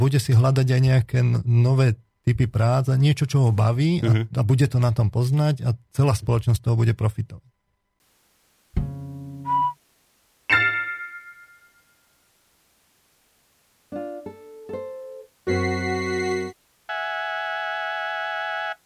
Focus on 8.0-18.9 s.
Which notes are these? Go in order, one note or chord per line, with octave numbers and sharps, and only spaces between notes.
F2 C#3
B5
F6 A6 C7 C#7 E7
D4 F4
A4
A4 C5
F#2 C4 F#4 B6 C7
E5 F#5 G#5